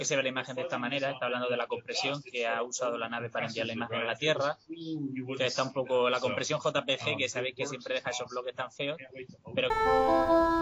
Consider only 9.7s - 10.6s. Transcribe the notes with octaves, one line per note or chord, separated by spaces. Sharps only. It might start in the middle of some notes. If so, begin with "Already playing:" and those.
Already playing: A4
C4
E4
E4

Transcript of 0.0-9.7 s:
qué se ve la imagen de esta manera. Está hablando de la compresión que ha usado la nave para enviar la imagen a la Tierra. Que está un poco la compresión JPG, que sabéis que siempre deja esos bloques tan feos, pero